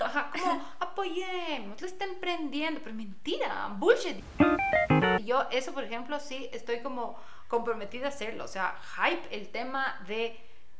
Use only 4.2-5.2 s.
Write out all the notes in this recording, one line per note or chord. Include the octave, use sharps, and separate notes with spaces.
D4 D#4 F4 D#6
G5
D#5 F5
D#3 C4 G#4
F#3 A4 A#4 F#5